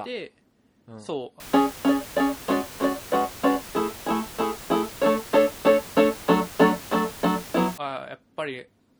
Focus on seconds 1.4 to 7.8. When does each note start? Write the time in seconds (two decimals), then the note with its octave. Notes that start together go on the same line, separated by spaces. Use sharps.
1.53 C#4 G#4 D5
1.85 C#4 G#4 D5
2.17 C#4 G#4 D5
2.48 G#3 C#4 F#4 B4 D5
2.80 G#3 C#4 F#4 B4 D5
3.12 G#3 C#4 F#4 B4 D5
3.43 G#3 C#4 F#4 B4 D5
3.75 A3 E4 G#4
4.06 A3 E4 G#4
4.38 A3 E4 G#4
4.70 A3 E4 G#4
5.02 A3 D4 A4 C#5
5.33 A3 D4 A4 C#5
5.65 A3 D4 A4 C#5
5.97 A3 D4 A4 C#5
6.28 F#3 A3 D4 A4
6.59 F#3 A3 D4 A4
6.91 F#3 A3 D4 A4
7.23 F#3 A3 D4 A4
7.54 F#3 B3 E4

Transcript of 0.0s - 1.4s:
で、うん。そう。